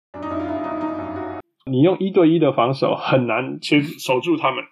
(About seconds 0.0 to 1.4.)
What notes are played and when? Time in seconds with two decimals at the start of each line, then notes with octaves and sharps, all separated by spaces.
0.14 F#2 D4
0.22 D#4
0.30 F#2 E4
0.40 F4
0.48 G1 E4
0.64 G1 D#4
0.81 G1 D#4
0.99 F#2
1.16 F#4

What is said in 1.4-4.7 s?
你用一对一的防守很难去守住他们。